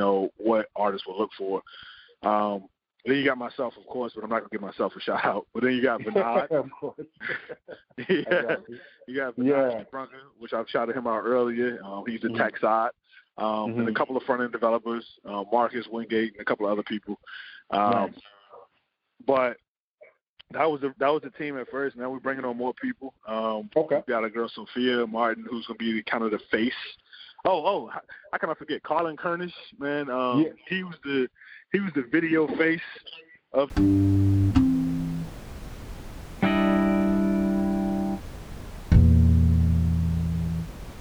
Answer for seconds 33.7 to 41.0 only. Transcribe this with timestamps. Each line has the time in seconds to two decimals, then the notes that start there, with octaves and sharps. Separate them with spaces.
33.76 G2
34.55 E3 C4
36.43 G3 D4 E4 D5 D#5
38.92 E2 A#2